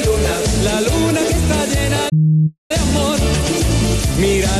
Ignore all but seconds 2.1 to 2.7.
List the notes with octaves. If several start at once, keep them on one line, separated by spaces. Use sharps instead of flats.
D#3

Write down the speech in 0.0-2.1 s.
luna, la luna que está llena